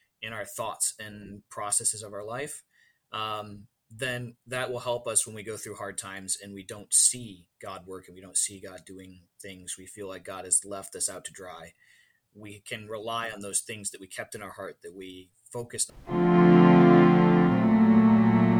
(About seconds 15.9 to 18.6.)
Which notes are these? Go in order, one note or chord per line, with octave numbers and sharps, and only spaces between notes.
D3 F3 A3 C4 F4
A#2 F#3 A3